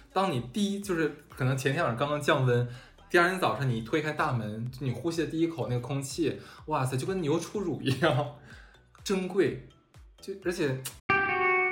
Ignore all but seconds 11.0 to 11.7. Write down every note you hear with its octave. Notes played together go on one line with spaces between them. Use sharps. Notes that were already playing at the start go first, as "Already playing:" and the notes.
G4
F#4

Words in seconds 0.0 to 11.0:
当你第一就是可能前天晚上刚刚降温，第二天早上你推开大门，你呼吸的第一口那个空气，哇塞，就跟牛初乳一样珍贵，就而且